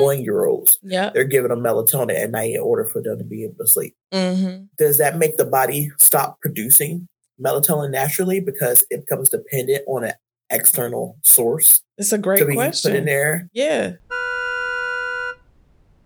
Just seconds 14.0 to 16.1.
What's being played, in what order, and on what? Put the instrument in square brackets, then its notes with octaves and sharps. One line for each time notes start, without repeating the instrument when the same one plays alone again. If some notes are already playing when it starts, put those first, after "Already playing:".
[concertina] B4 F6